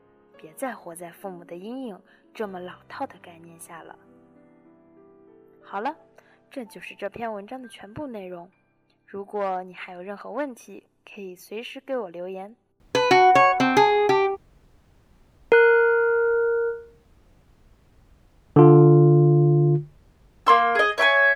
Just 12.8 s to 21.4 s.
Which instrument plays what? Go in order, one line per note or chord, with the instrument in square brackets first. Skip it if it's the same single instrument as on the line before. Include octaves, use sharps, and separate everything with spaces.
[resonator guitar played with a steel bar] B4
F#4
C#5
C4
G#4
G4
[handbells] A#4 F#6
[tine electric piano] D3 F4
[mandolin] A#3 C6 E6
G#4 D#5
C#5 E5 G5 G#5